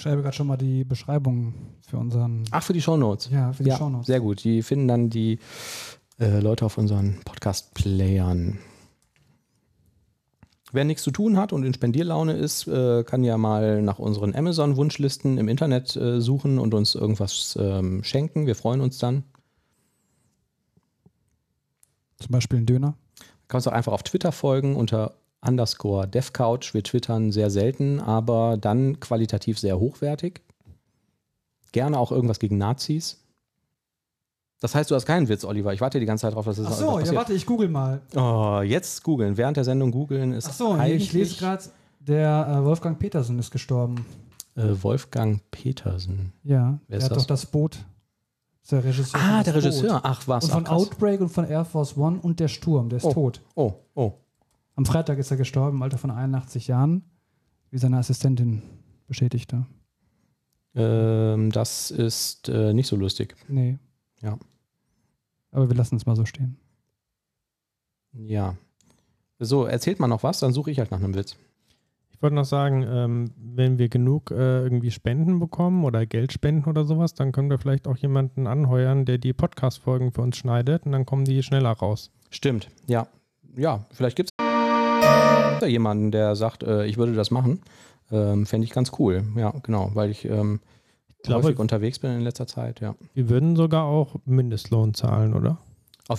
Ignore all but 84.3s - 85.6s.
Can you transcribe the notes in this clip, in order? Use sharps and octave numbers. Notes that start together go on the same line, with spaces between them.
A#3 D4
D2 D#5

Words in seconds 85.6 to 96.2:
es ja jemanden, der sagt, äh, ich würde das machen. Ähm, Fände ich ganz cool. Ja, genau, weil ich ähm, glaube- häufig unterwegs bin in letzter Zeit, ja. Wir würden sogar auch Mindestlohn zahlen, oder? Auf